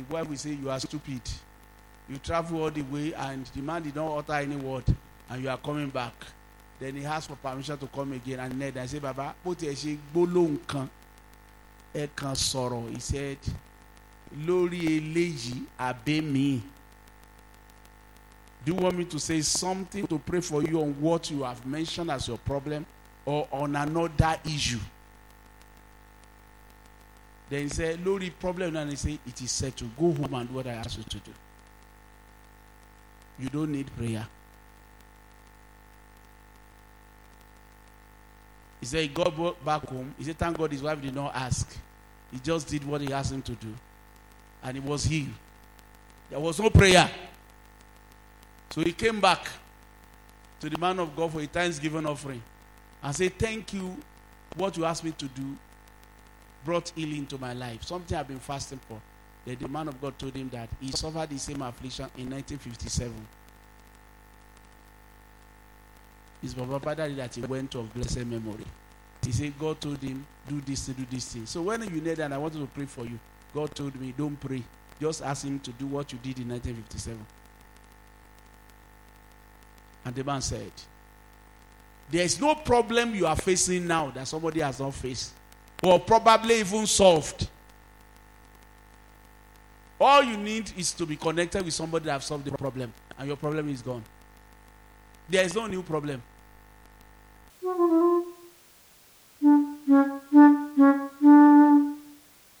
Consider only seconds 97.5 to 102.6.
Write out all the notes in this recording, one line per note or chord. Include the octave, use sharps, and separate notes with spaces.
F#4
F4
E4
F4
D4
C#4
D4
C#4
D4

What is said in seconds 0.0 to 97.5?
wife will say, you are stupid. You travel all the way and the man did not utter any word and you are coming back. Then he asked for permission to come again and then I said, Baba, put a ṣe gbólóhùn kan ẹ. He said, lórí eléyìí àbẹ́ mi. Do you want me to say something to pray for you on what you have mentioned as your problem or on another issue? Then he said, Lori problem and he said, It is settled. Go home and do what I ask you to do. You don't need prayer. He said he got back home. He said, Thank God his wife did not ask. He just did what he asked him to do. And he was healed. There was no prayer. So he came back to the man of God for a thanksgiving offering and said, Thank you. What you asked me to do brought healing to my life. Something I've been fasting for. Then the man of God told him that he suffered the same affliction in 1957. His Father that he went of blessed memory. He said, God told him, do this, do this thing. So when you need that, I wanted to pray for you. God told me, don't pray. Just ask him to do what you did in 1957. And the man said, There is no problem you are facing now that somebody has not faced, or probably even solved. All you need is to be connected with somebody that has solved the problem, and your problem is gone. There is no new problem.